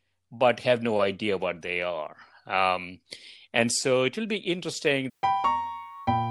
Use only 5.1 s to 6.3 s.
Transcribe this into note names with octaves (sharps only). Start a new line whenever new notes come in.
G5 B5
A#5 C#6
A#2 G5 B5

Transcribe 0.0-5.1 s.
but have no idea what they are. Um, and so it will be interesting.